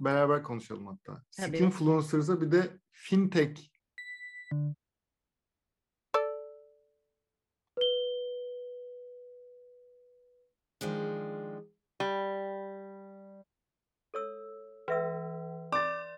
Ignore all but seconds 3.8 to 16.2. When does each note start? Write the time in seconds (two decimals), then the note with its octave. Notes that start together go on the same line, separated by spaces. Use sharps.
3.98 B6
4.51 D3
6.14 A4 D5
7.77 B4 G7
10.81 D#3 F3 G#3 D4
12.00 G3
14.14 A4 C#5 E6
14.88 E3 B4 E5 E6
15.72 D5 C6 D6 A6